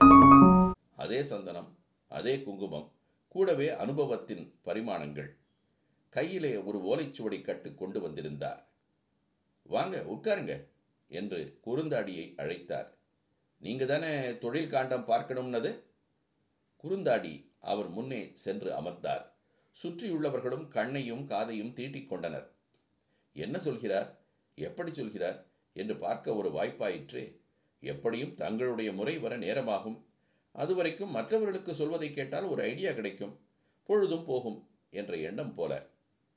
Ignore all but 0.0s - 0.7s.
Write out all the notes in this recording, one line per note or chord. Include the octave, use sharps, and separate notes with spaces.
F#2 D#6
C#6
C#3 C#6
D#6
F#3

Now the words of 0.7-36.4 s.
அதே சந்தனம் அதே குங்குமம் கூடவே அனுபவத்தின் பரிமாணங்கள். கையிலே ஒரு ஓலைச்சுவடி கட்டு கொண்டு வந்திருந்தார். வாங்க உட்காருங்க என்று குறுந்தாடியை அழைத்தார். நீங்க தானே தொழில் காண்டம் பார்க்கணும்னது? குறுந்தாடி அவர் முன்னே சென்று அமர்ந்தார். சுற்றியுள்ளவர்களும் கண்ணையும் காதையும் தீட்டிக் கொண்டனர். என்ன சொல்கிறார்? எப்படி சொல்கிறார்? என்று பார்க்க ஒரு வாய்ப்பாயிற்று. எப்படியும் தங்களுடைய முறை வர நேரமாகும். அதுவரைக்கும் மற்றவர்களுக்கு சொல்வதை கேட்டால் ஒரு ஐடியா கிடைக்கும். பொழுதும் போகும் என்ற எண்ணம் போல.